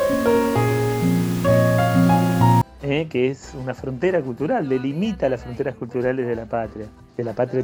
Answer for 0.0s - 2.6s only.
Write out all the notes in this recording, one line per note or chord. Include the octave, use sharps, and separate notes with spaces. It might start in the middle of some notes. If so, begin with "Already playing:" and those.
Already playing: C5 C#5 D#5
A#3 C#4
A#4
A#2 G#4
F3 C4
C#5
A#2 D#5
F5
F3 C4
G#5
A#2 A#5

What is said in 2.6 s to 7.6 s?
¿eh? que es una frontera cultural, delimita las fronteras culturales de la patria, de la patria